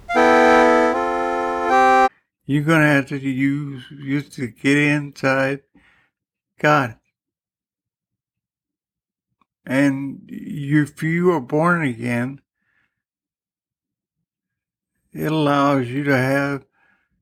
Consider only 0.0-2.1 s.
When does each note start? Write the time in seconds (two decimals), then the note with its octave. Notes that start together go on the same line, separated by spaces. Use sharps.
0.09 F5
0.15 B3 E4 A4 G5
0.92 C4 F4 A4
1.69 C4 G4 G5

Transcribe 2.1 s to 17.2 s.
you're going to have to use, use to get inside God. And if you are born again, it allows you to have